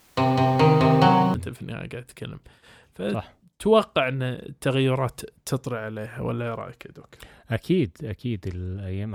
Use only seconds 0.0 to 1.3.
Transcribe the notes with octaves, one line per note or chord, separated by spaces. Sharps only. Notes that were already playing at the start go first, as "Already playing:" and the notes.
C3
C3
D#3
C3
F#3